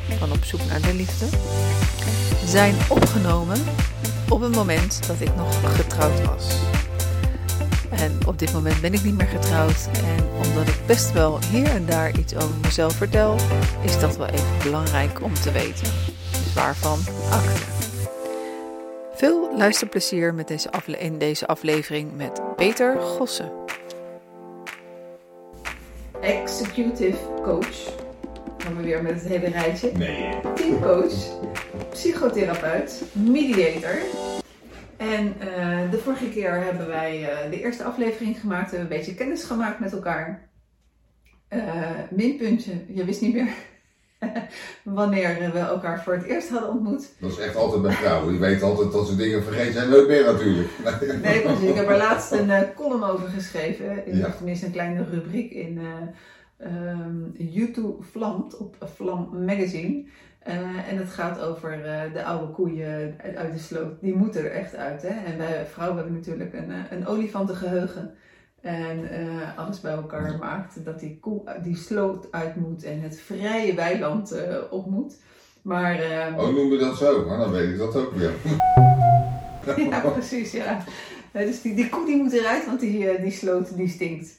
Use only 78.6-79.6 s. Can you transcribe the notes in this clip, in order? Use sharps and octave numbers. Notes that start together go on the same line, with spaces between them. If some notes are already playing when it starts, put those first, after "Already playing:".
Already playing: F#5
C3
B2 F5